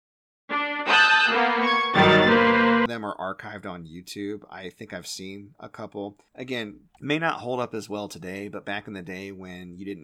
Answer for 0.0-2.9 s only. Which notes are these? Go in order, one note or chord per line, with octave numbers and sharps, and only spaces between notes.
D4
A5 D#6 E6 F#6 G6
A#3 B3
C#6 G#6
G1 D#3 F#3 G3 A6
A#3 B4 C5